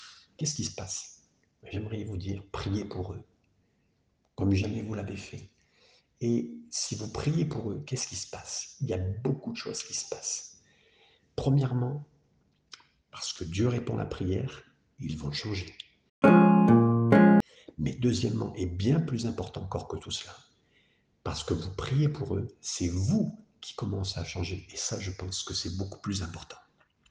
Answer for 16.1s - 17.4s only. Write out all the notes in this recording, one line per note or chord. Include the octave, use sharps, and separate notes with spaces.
F3 G#3 C#4
A#2
F3 G#3 C#4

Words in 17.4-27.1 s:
Mais deuxièmement, et bien plus important encore que tout cela, parce que vous priez pour eux, c'est vous qui commence à changer. Et ça, je pense que c'est beaucoup plus important.